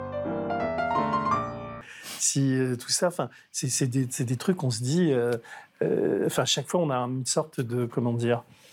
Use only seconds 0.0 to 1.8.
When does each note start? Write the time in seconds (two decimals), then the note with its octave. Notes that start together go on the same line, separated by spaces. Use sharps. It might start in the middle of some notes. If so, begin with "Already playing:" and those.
Already playing: G1 C5
0.12 D5
0.24 G2 E3 G3 A#3
0.50 F5
0.60 E2 E5
0.78 F5
0.90 A#5
0.95 D3 A3 C6
1.13 C6
1.25 C6
1.31 A#1 D6